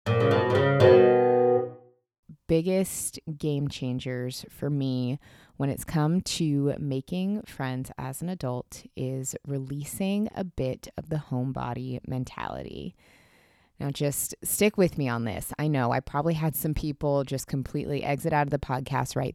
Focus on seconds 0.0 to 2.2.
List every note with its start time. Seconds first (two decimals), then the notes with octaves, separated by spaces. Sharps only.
0.06 A#2
0.20 C#3
0.31 B2
0.50 B2
0.55 C#3
0.80 B2 D#3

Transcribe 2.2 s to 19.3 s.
biggest game changers for me when it's come to making friends as an adult is releasing a bit of the homebody mentality. Now, just stick with me on this. I know I probably had some people just completely exit out of the podcast right